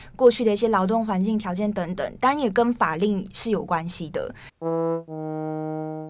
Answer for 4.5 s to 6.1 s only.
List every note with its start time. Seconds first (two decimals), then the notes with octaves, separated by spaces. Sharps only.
4.62 E3
5.09 D#3